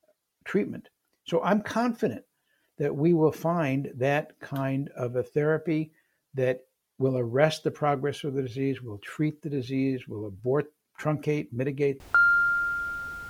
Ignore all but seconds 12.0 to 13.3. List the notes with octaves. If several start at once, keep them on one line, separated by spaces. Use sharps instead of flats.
F6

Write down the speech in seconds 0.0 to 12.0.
treatment. So I'm confident that we will find that kind of a therapy that will arrest the progress of the disease, will treat the disease, will abort, truncate, mitigate